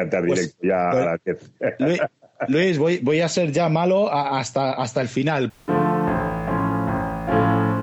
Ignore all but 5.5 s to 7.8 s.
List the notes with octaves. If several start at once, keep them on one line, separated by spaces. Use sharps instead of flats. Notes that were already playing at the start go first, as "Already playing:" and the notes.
D3 F3 A3
A1
A2 F3 C#4 F4
A1
A2 F3 C#4 F4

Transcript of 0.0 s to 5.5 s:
entrar pues, directo ya a las 10. Luis, voy, voy, a ser ya malo hasta, hasta el final,